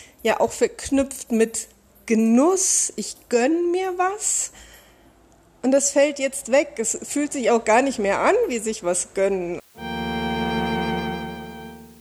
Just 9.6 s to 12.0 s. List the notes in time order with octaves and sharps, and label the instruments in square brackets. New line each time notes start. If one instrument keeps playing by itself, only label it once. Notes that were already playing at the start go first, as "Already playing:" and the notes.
[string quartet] D#2 F3 A3 A#3 G5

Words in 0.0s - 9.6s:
ja auch verknüpft mit Genuss. Ich gönn mir was. Und das fällt jetzt weg. Es fühlt sich auch gar nicht mehr an, wie sich was gönnen.